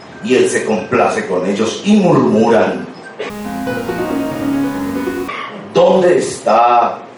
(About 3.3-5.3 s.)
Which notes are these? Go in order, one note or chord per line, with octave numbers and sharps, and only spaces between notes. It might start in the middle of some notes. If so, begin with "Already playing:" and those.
Already playing: G#3
F2
A#2 B4
A#4
F3 F#4
D#4
A#3 C#4
D#4
C#2 D#4
C#4
G#3 C#4
B3
F#2
A#3
F#3 B3
F#4